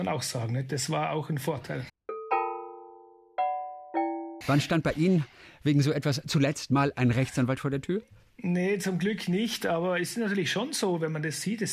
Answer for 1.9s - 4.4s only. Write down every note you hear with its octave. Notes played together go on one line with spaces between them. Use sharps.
A4
F4 A4 A#4 G5 A5 B5
D5 F#5 B5
E4 D5 G5